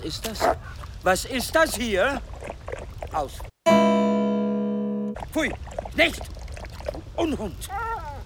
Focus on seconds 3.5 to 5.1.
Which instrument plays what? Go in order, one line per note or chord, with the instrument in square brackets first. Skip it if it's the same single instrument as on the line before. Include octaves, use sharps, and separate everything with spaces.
[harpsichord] C#2 E4